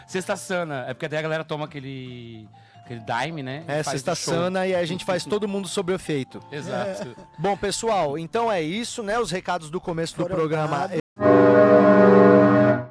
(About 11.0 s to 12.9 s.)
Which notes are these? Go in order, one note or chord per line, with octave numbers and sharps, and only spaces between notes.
G2 B2 G#3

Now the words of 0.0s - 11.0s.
Sexta Sana. É porque daí a galera toma aquele, aquele dime, né? É, show. Sana e aí a gente faz todo mundo sobre o efeito. Exato. Bom, pessoal, então é isso, né? Os recados do começo do Foram programa dados.